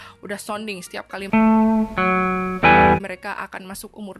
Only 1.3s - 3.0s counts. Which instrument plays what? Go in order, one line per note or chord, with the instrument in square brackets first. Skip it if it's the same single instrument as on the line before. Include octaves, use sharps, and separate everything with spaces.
[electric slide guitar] A3
F#3
E2 G3 A4 B4 G#5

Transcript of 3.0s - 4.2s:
mereka akan masuk umur